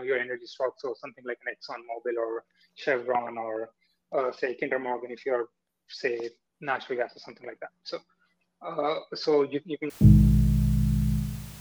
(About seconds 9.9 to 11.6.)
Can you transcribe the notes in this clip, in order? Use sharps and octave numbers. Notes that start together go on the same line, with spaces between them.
A#1 G#2 B2 D#3 G#3